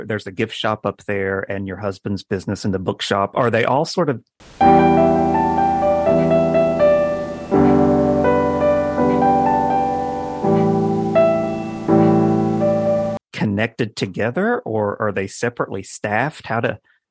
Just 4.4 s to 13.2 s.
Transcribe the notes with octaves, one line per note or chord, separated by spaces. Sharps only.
E2 E3 G3 G5
G5
E5
G5
A5
G5
D5
E2 E3 G3 E5
E5
E5
D5
E2 D3 G3
B4
D5
E2 D3 G3 B4
G5
A5
G5
A2 E3 G3
E5
A2 E3 G3
D5
D5